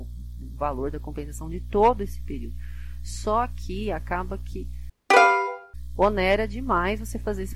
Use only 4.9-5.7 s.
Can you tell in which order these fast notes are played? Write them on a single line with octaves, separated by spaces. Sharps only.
G4 B4 F5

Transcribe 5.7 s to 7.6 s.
onera demais você fazer esse